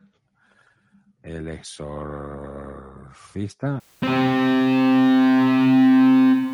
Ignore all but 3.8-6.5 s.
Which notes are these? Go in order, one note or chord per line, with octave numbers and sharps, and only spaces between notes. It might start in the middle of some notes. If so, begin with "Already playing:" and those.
C4 G4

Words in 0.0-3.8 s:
El exorcista.